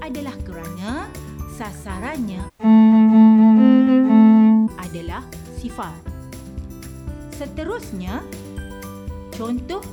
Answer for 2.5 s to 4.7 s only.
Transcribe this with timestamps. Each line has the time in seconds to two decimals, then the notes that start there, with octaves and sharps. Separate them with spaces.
2.62 A3
3.10 A3
3.58 C4
4.05 A3